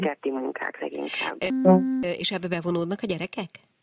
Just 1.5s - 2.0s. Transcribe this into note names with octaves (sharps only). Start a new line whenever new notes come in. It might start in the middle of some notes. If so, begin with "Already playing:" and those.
Already playing: C4
F#3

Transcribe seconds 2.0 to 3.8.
És ebbe bevonódnak a gyerekek?